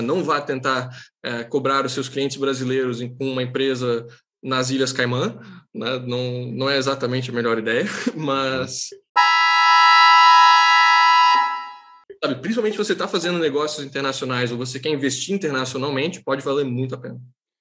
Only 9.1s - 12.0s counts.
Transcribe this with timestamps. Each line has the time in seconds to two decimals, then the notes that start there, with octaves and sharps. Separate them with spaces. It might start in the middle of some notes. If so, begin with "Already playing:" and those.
9.17 G#5 A#5 B5 E6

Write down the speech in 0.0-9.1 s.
Não vá tentar uh, cobrar os seus clientes brasileiros com uma empresa nas Ilhas Caimã. Né? Não, não é exatamente a melhor ideia, mas